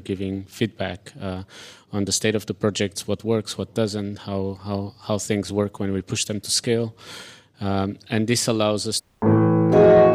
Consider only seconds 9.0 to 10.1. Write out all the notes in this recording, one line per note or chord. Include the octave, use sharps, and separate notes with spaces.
A2 E3
F2 F#4 G#4 D#5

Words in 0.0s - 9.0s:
giving feedback uh, on the state of the projects, what works, what doesn't, how how how things work when we push them to scale. Um, and this allows us